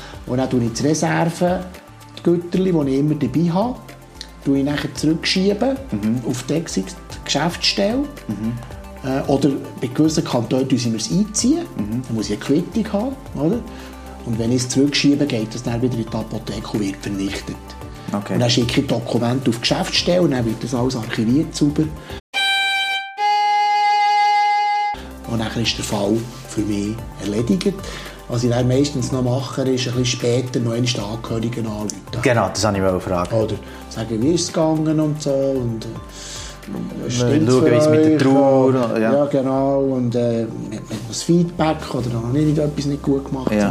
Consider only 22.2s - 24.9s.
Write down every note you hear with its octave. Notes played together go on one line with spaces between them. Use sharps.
G5
G#4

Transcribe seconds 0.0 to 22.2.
und dann tue ich zur Reserve die Güterli, die ich immer dabei habe, tue ich nachher zurückschieben auf die Exit Geschäftsstelle. Äh, oder bei gewissen Kantonen müssen wir es einziehen, dann muss ich eine Quittung haben. Oder? Und wenn ich es zurückschiebe, geht das dann wieder in die Apotheke und wird vernichtet. Okay. Und dann schicke ich Dokumente auf die Geschäftsstelle und dann wird das alles archiviert sauber.